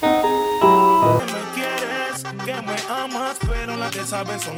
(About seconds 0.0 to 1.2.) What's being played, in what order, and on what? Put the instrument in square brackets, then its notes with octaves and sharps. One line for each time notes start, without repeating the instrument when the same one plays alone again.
[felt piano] C4 F#5 [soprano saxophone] D#4
[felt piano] G#4 [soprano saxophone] A#5
[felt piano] F#3 G4 [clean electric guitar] E4
[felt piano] D#1 B4 [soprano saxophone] D#5